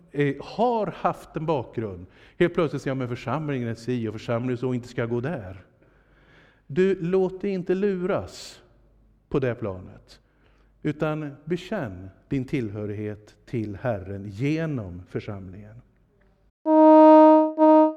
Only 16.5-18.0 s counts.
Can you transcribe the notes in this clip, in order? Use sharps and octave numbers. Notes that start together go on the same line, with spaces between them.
D#4
D#4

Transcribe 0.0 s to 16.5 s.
eh, har haft en bakgrund helt plötsligt säger att församlingen är si och församlingen så, inte ska gå där. Du, låt dig inte luras på det planet. Utan bekänn din tillhörighet till Herren genom församlingen.